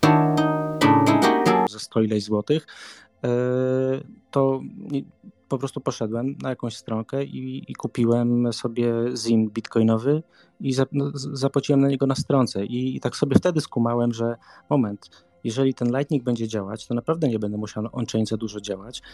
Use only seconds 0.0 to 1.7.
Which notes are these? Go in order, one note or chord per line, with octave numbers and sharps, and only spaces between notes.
D#3 D4 E4 F#4 C#5
D#4
A2 C#3 D4 A#5 B5
G#3 D#4 E4
A#3 D#4 F#4 G4 A#4 F#5
F#3 A#3 G#4 A4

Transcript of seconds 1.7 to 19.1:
ze 100 ileś złotych, e, to po prostu poszedłem na jakąś stronkę i, i kupiłem sobie ZIN bitcoinowy i no, zapłaciłem na niego na stronce. I, i tak sobie wtedy skumałem, że moment, jeżeli ten Lightning będzie działać, to naprawdę nie będę musiał on-chain za dużo działać.